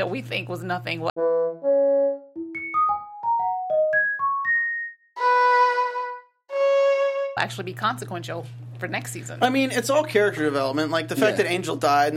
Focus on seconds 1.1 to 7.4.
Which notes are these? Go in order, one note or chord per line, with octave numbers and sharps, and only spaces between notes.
E3
C#4
E4
C#7
D#6
G#5
A#5
F#5
D#5
G#6
C#6
A#6
B4
C#5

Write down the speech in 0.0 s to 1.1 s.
that we think was nothing will